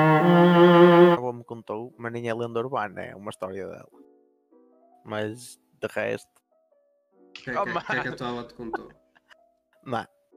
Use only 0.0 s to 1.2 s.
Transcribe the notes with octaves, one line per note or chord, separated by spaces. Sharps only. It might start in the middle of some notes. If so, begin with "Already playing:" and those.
Already playing: D#3
F3